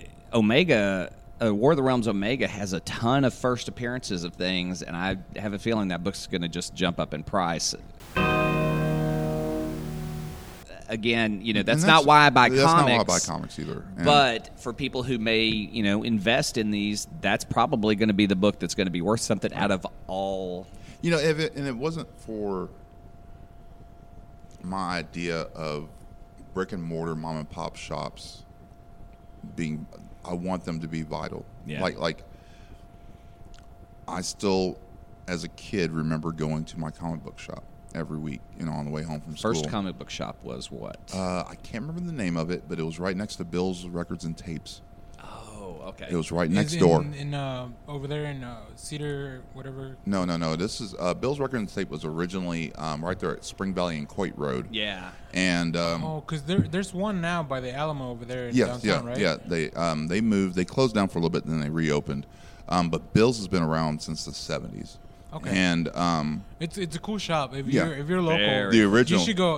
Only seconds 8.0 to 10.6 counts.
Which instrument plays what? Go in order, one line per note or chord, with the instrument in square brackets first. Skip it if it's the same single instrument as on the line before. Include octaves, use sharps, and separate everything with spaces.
[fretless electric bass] D#1 [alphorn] D#3 [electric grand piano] F#3 E7 [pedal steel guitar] C5 D#5